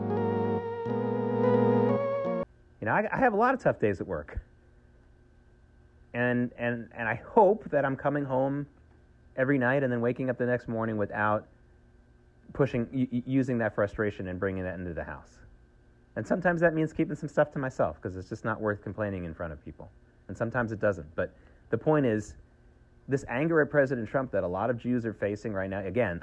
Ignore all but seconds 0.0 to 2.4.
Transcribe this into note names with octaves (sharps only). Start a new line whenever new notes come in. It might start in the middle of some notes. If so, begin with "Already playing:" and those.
Already playing: G#2 F#3 A#3
G#4
A#4
A#2 G#3 B3
B4
A#4
C#5
F3 A#3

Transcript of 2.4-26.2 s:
You know, I, I, have a lot of tough days at work, and and and I hope that I'm coming home every night and then waking up the next morning without pushing using that frustration and bringing that into the house. And sometimes that means keeping some stuff to myself because it's just not worth complaining in front of people and sometimes it doesn't. But the point is, this anger at President Trump that a lot of Jews are facing right now, again,